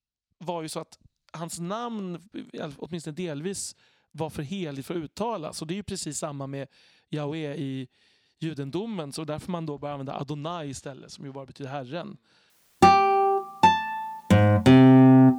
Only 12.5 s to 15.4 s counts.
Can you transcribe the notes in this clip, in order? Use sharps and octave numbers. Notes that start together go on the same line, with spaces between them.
G4
A5
G#2
C3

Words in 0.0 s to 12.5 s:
var ju så att hans namn, åtminstone delvis, var för heligt för att uttalas. Och det är ju precis samma med Yahweh i judendomen. Så därför man då börjar använda Adonai istället, som ju bara betyder Herren.